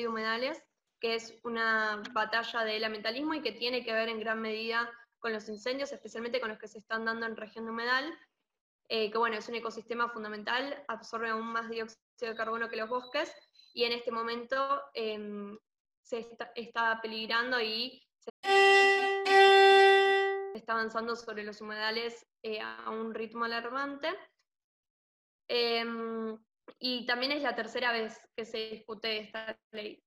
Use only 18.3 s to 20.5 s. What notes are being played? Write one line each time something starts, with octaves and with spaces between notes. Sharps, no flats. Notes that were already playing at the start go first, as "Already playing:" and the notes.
G4
G4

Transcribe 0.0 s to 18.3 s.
de humedales, que es una batalla del ambientalismo y que tiene que ver en gran medida con los incendios, especialmente con los que se están dando en región de humedal, eh, que bueno, es un ecosistema fundamental, absorbe aún más dióxido de carbono que los bosques, y en este momento em, se está, peligrando y se